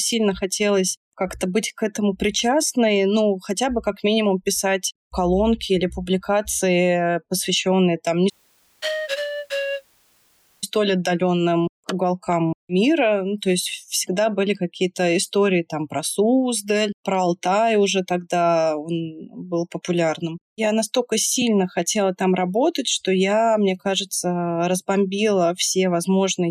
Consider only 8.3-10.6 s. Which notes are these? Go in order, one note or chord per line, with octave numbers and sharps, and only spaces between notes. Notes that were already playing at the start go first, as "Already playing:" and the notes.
D#5
C#5
D5
C#5